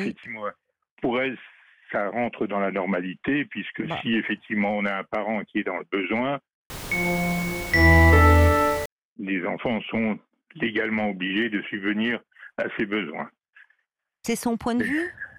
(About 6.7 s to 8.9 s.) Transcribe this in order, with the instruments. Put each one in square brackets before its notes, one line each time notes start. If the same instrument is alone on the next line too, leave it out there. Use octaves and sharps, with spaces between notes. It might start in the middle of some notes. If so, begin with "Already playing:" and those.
[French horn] F3 [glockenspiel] C#7
[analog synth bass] E2 [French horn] E3 [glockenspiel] B6
[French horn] D4 [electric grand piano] A4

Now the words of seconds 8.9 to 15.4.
les enfants sont légalement obligés de subvenir à ses besoins. C'est son point de vue?